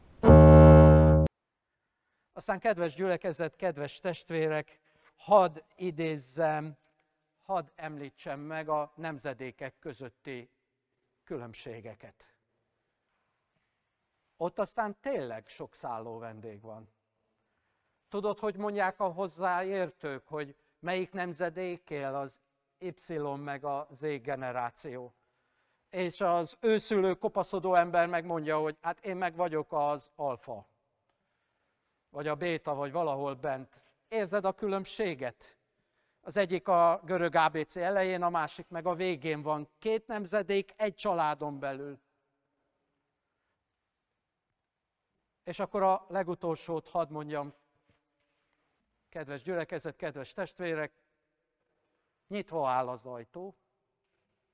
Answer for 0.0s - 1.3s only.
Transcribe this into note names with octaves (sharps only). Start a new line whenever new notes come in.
D#2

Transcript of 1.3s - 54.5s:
Aztán kedves gyülekezet, kedves testvérek, hadd idézzem, hadd említsem meg a nemzedékek közötti különbségeket ott aztán tényleg sok szálló vendég van. Tudod, hogy mondják a hozzáértők, hogy melyik nemzedék él az Y meg a Z generáció. És az őszülő, kopaszodó ember megmondja, hogy hát én meg vagyok az alfa, vagy a béta, vagy valahol bent. Érzed a különbséget? Az egyik a görög ABC elején, a másik meg a végén van. Két nemzedék egy családon belül. És akkor a legutolsót hadd mondjam, kedves gyülekezet, kedves testvérek, nyitva áll az ajtó,